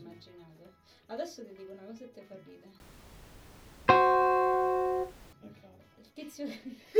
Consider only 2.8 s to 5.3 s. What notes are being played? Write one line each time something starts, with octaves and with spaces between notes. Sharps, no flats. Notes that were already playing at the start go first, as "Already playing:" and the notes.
F#4 C5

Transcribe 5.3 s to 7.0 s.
Eh, cavolo. Il tizio,